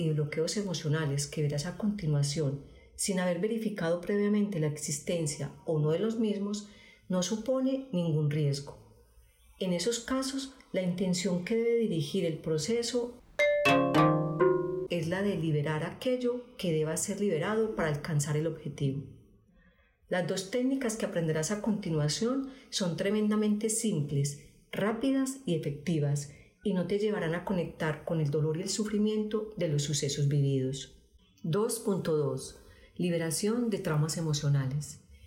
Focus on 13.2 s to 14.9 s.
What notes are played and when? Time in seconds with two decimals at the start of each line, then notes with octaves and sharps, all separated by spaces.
13.39 D5 C7
13.65 C#3 F3 C#6 E7
13.94 D#3 F3 D#4 D#5 D6
14.40 F4 F#4 C5